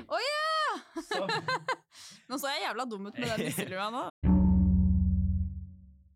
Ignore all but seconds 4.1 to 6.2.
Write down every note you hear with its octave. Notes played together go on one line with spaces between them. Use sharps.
F1 C#2 F#3 D4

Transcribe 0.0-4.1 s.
Å ja! Så, Nå så jeg jævla dum ut med den nisselua nå.